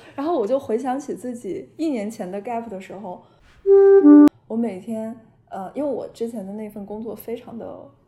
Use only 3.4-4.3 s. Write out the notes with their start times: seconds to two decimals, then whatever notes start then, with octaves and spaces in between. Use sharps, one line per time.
3.66 G4
4.03 D4